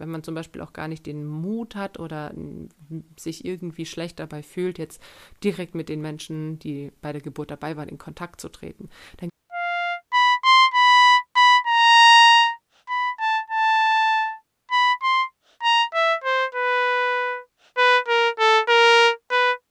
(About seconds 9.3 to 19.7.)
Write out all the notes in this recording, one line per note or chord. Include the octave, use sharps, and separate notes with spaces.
F5
B5
C6
B5
B5
A#5
B5
A5
A5
B5
C6
A#5
E5
C5
B4
B4
A#4
A4
A#4
B4